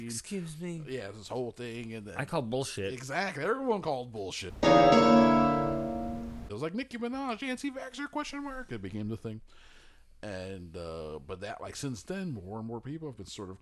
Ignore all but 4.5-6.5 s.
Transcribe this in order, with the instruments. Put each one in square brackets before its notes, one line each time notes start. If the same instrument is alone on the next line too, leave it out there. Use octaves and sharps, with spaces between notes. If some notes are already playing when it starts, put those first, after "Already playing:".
[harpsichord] E2 [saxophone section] D3 E4 [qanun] D#4 C#5 F5
[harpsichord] A#3 [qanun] C#5